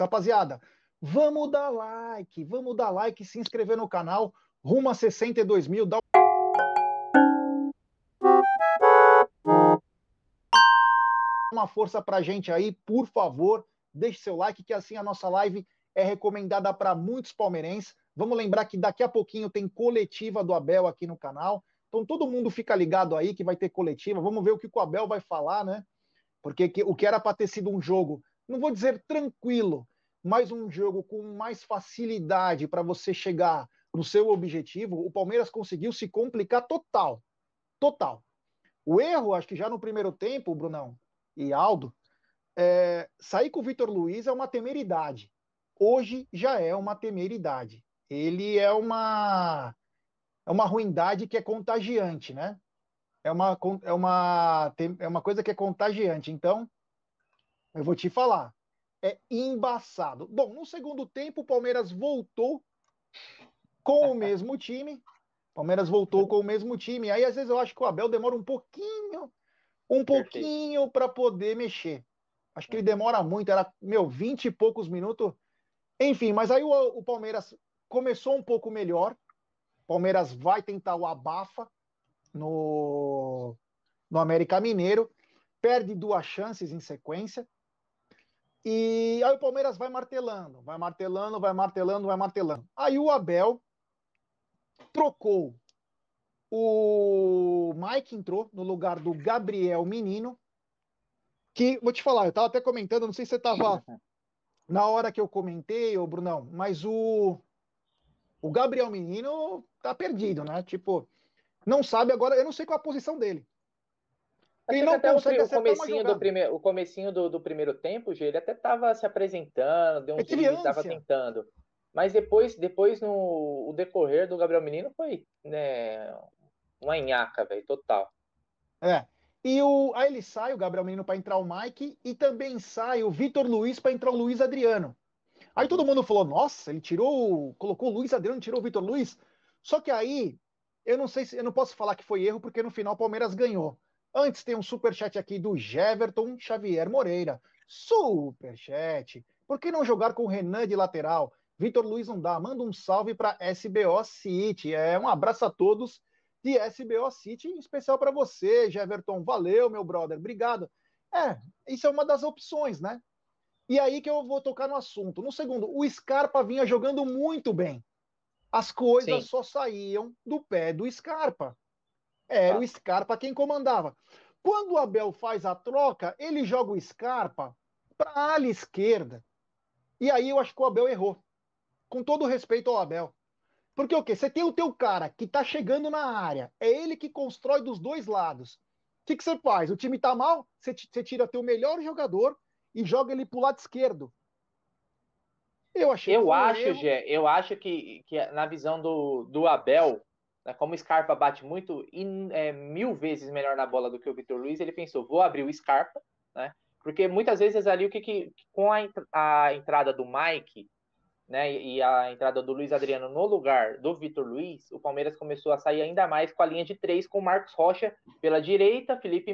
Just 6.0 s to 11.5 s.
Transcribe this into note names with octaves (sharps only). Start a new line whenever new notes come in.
F#4 G#4 F5 F#5 G#5
C#5 G#5
G#5
C#4 D#4 C5 D5
C4 F#4 G4
G5
E5 G#5
G#4 A4 B4 C#5 F#5
D#3 F3 D#4 G#4
A#5 C6 G6